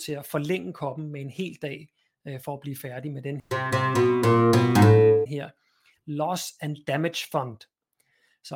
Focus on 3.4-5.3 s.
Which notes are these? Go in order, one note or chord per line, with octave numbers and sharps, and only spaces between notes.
C3
C3
B2
A#2
B2
G#2
A2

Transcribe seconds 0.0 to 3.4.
til at forlænge koppen med en hel dag, øh, for at blive færdig med den